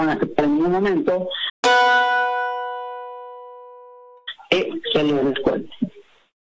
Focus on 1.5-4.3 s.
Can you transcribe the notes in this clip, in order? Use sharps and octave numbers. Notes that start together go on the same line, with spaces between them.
B4 F#5